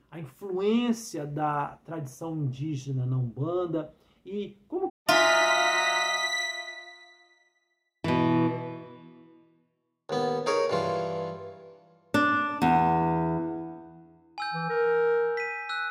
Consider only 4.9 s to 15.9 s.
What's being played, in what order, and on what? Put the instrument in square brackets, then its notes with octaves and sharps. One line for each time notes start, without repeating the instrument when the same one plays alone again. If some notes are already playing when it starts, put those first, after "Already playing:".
[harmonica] F#3 D#5 A#5 [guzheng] F4 [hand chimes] E5 G#5 [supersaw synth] B6
[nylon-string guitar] B2 E3
[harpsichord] D#2 B3
D#4 G#4 A#4 C#5
G2 E3 F4
[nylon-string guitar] D4
E2
[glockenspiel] G#5 E6 G6
[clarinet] E3
A#4
[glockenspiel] B6 D#7
E6 F#6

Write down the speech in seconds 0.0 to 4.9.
a influência da tradição indígena na Umbanda e como